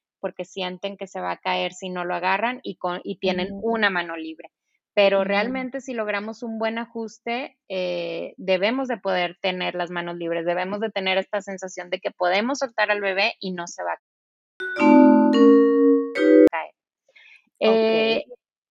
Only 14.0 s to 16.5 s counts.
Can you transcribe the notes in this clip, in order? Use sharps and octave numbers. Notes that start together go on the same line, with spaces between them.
F#4
A3 C4 D#4 F4 F#4 D5
C#4 A#4
D#4 F4 G4 B4 C#5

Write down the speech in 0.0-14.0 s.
porque sienten que se va a caer si no lo agarran y, con, y tienen mm. una mano libre. Pero mm. realmente si logramos un buen ajuste, eh, debemos de poder tener las manos libres, debemos de tener esta sensación de que podemos soltar al bebé y no se va a